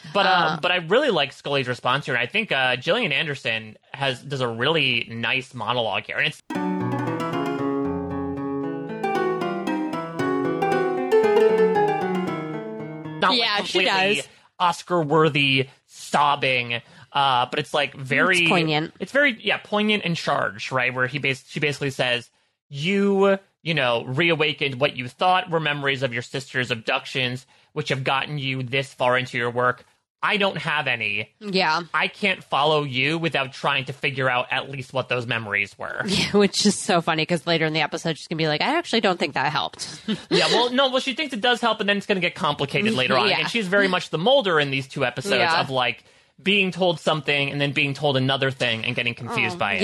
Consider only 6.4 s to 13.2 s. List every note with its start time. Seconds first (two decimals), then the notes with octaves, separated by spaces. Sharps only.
6.50 D#4
6.55 F#3 D4
6.80 B2
6.92 C#4
6.99 D4
7.07 E3 D#4
7.20 E4
7.32 C#3 F4
7.46 F4
7.59 C#3
7.85 F2
8.11 C#3
8.37 C#3
8.63 E3
8.89 A3
9.03 G4
9.15 E3 F#4
9.41 G3 F4
9.67 C4 D#4
9.93 E3 E4
10.19 C#3 F#4
10.45 E3
10.62 G4
10.72 C4 F#4
10.97 C4
11.12 A4
11.23 A3 G#4
11.36 A#4
11.40 A4
11.49 F#3
11.58 A4
11.75 D#3 G#4
11.88 G4
12.01 F#3 F#4
12.15 F4
12.27 D#3 E4
12.53 A3
12.80 D#3
13.05 D#3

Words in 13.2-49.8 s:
not Yeah, like she completely does. Oscar worthy sobbing. Uh, but it's like very It's poignant. It's very yeah poignant and charged, right? Where he bas- she basically says, "You you know reawakened what you thought were memories of your sister's abductions, which have gotten you this far into your work. I don't have any. yeah, I can't follow you without trying to figure out at least what those memories were." Yeah, which is so funny because later in the episode she's gonna be like, I actually don't think that helped. Yeah, well, no, well, she thinks it does help, and then it's going to get complicated later on. Yeah. And she's very much the Mulder in these two episodes Yeah. of like being told something and then being told another thing and getting confused by it.